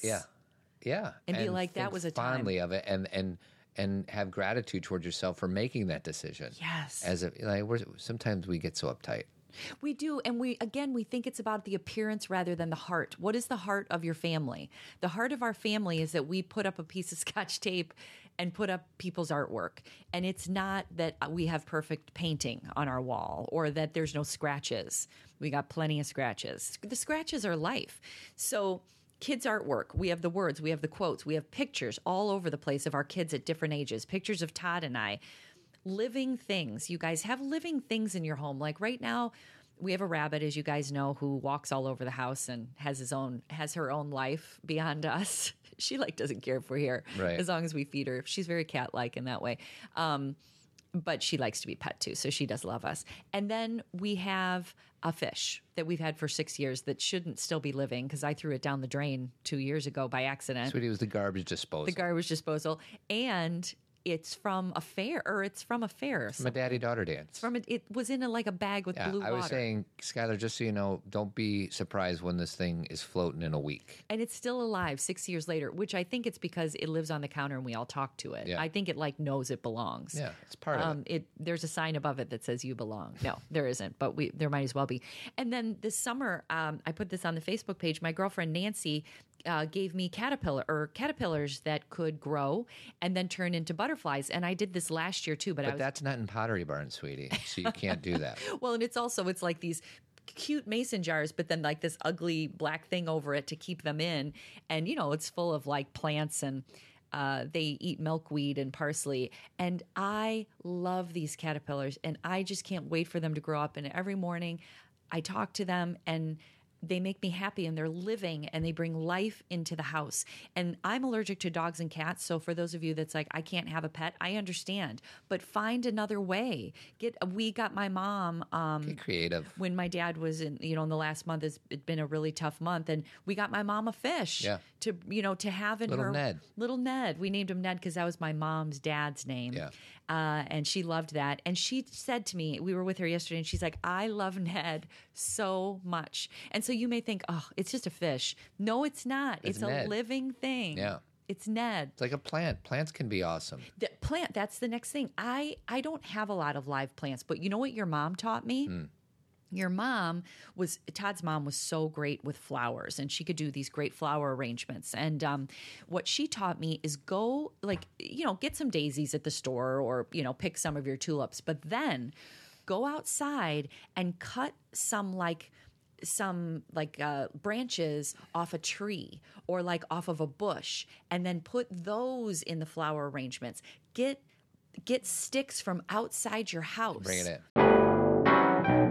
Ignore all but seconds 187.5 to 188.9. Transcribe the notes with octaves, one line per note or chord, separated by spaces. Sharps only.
G1 D2 G2 G#4 B4
E3 F#3 G3 C4 C#4 F#4
B1 G5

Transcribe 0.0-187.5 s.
yeah, yeah, And be like, that was a time. fondly of it, and and and have gratitude towards yourself for making that decision. Yes. as a like we're, sometimes we get so uptight. We do. And we, again, we think it's about the appearance rather than the heart. What is the heart of your family? The heart of our family is that we put up a piece of scotch tape and put up people's artwork. And it's not that we have perfect painting on our wall or that there's no scratches. We got plenty of scratches. The scratches are life. So, kids' artwork, we have the words, we have the quotes, we have pictures all over the place of our kids at different ages, pictures of Todd and I living things. You guys have living things in your home. Like right now, we have a rabbit, as you guys know, who walks all over the house and has his own has her own life beyond us. She like doesn't care if we're here, Right. as long as we feed her. She's very cat like in that way. Um, but she likes to be pet too, so she does love us. And then we have a fish that we've had for six years that shouldn't still be living because I threw it down the drain two years ago by accident Sweetie, it was the garbage disposal. the garbage disposal, and it's from a fair, or it's from a fair. from a daddy daughter dance. From it, it was in a, like a bag with yeah, blue I water. was saying, Skylar, just so you know, don't be surprised when this thing is floating in a week. and it's still alive six years later, which I think it's because it lives on the counter and we all talk to it. Yeah. I think it like knows it belongs. Yeah, it's part of um, it. There's a sign above it that says "You belong." No, there isn't, but we there might as well be. And then this summer, um, I put this on the Facebook page. My girlfriend Nancy uh, gave me caterpillar or caterpillars that could grow and then turn into butterflies, and I did this last year too. But, I But was that's not in Pottery Barn, sweetie. So you can't do that. Well, and it's also it's like these cute mason jars, but then like this ugly black thing over it to keep them in, and you know it's full of like plants and. Uh, they eat milkweed and parsley, and I love these caterpillars, and I just can't wait for them to grow up. And every morning, I talk to them, and they make me happy and they're living and they bring life into the house. And I'm allergic to dogs and cats. So for those of you that's like, I can't have a pet, I understand. But find another way. Get we got my mom um Be creative. when my dad was in you know in the last month it's been a really tough month and we got my mom a fish Yeah. to you know to have in Little her Ned. little ned we named him ned because that was my mom's dad's name Yeah. uh, and she loved that and she said to me we were with her yesterday and she's like i love ned so much and so you may think oh it's just a fish no it's not It's it's, a Ned. living thing Yeah. it's ned It's like a plant. Plants can be awesome. the plant that's the next thing i i don't have a lot of live plants but you know what your mom taught me your mom was Todd's mom was so great with flowers and she could do these great flower arrangements. And um, what she taught me is go like, you know, get some daisies at the store or, you know, pick some of your tulips, but then go outside and cut some like some like uh, branches off a tree or like off of a bush and then put those in the flower arrangements. Get get sticks from outside your house Bring it in.